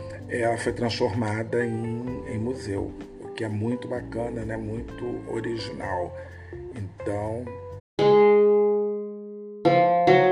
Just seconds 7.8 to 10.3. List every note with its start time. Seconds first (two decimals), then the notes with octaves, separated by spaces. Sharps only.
7.99 G#3
9.65 F3
10.07 F#3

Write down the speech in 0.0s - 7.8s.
ela foi transformada em, em museu, o que é muito bacana, né? muito original. Então,